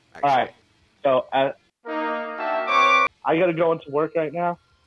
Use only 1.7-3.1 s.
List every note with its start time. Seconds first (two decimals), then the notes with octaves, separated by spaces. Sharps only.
1.86 A#3 D#4 A#4
2.38 A#3 D4 F#4 E5 G5 A5
2.67 C4 B4 C#5 C#6 D6